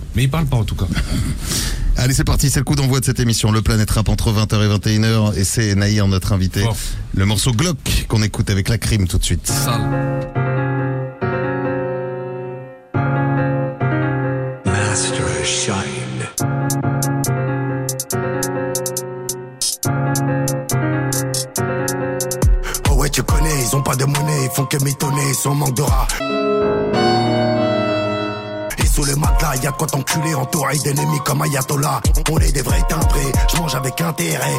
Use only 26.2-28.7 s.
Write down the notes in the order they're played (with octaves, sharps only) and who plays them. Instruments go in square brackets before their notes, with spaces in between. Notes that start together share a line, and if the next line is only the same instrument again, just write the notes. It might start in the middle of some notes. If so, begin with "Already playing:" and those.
Already playing: [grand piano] C#3 [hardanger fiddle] E5
[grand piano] G#3
G#1
[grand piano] A#2 [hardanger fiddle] F#5
[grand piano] D#4
[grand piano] G#2 [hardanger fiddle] E5
[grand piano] G#2
D#4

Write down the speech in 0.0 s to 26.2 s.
Mais il parle pas en tout cas. Allez, c'est parti, c'est le coup d'envoi de cette émission. Le Planète Rap entre 20h et 21h. Et c'est Naïr, notre invité. Le morceau Glock qu'on écoute avec la crime tout de suite. Sale. Master ils font que mitonner, son manque de rats.